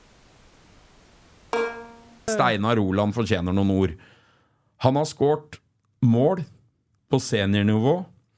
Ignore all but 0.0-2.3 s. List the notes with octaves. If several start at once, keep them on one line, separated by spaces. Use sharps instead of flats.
A#3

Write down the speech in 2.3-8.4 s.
Steinar Roland fortjener noen ord. Han har skåret mål på seniornivå